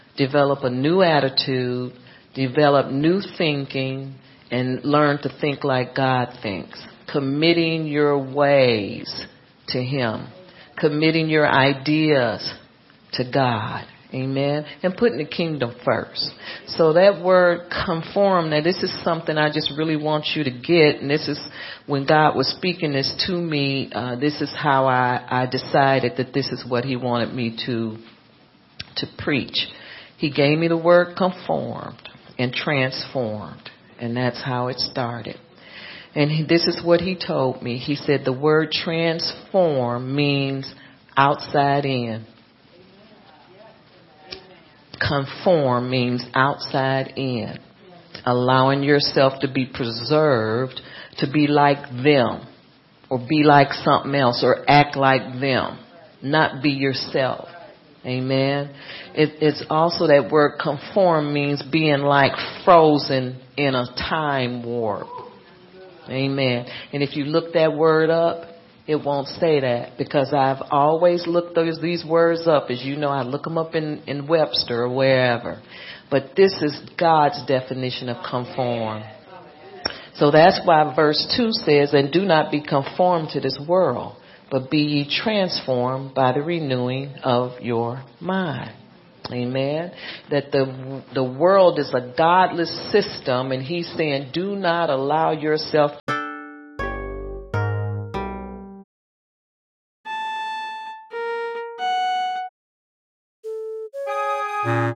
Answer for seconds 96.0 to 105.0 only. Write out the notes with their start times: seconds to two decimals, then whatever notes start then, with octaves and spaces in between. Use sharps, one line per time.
96.08 D4 A4 G5
96.79 G1 G4 C#5
97.54 G#2 A#4
98.14 B1 G3
100.06 A5
101.11 A#4
101.79 F#5
103.44 A4
103.93 C#5
104.07 G#4 G5 G#5 D#6
104.65 A#2 C#4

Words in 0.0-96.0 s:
develop a new attitude, develop new thinking, and learn to think like God thinks. Committing your ways to Him. Committing your ideas to God. Amen. And putting the kingdom first. So that word conform, now this is something I just really want you to get. And this is when God was speaking this to me, uh, this is how I, I decided that this is what he wanted me to, to preach. He gave me the word conformed and transformed. And that's how it started. And he, this is what he told me. He said the word transform means outside in. Conform means outside in. Allowing yourself to be preserved to be like them or be like something else or act like them. Not be yourself. Amen. It, it's also that word conform means being like frozen in a time warp. Amen. And if you look that word up, it won't say that because I've always looked those these words up. As you know, I look them up in, in Webster or wherever. But this is God's definition of conform. So that's why verse 2 says, And do not be conformed to this world, but be ye transformed by the renewing of your mind. Amen. That the the world is a godless system and he's saying do not allow yourself